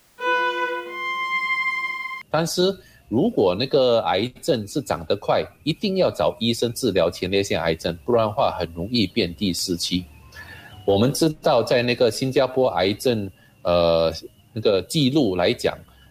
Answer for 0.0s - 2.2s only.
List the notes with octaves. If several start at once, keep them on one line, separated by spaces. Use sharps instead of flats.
F4 B4
C6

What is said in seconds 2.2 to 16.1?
但是如果那个癌症是长得快，一定要找医生治疗前列腺癌症，不然的话很容易变第四期。我们知道，在那个新加坡癌症呃那个记录来讲，